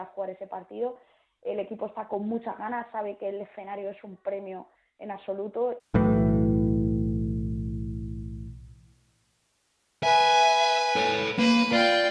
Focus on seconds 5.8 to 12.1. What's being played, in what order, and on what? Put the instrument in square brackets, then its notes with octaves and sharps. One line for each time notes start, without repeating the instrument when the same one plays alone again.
[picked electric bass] B1 A2 E3
[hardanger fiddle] B4 G#5 [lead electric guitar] E5
[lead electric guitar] A4 C#5
[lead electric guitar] A#3 [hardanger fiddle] B4
[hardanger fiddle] F4 G5 [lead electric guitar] D5